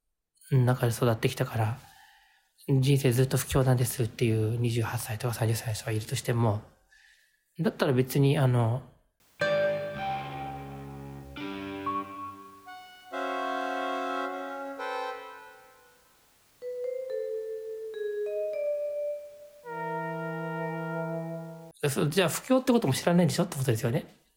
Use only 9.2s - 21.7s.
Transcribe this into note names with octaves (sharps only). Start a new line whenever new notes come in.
D#3 G#3 D5 G6
C#2 G5
D4 G4
C#6
F#5
C#4 F#4 C5 E5 F5
C#4
A4 B4 C5 G5
B4
C5
A4
G#4
D#5
D5
E3 A#4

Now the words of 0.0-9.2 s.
中で育ってきたから、人生ずっと不況なんですっていう28歳とか30歳の人がいるとしても、だったら別に、あの、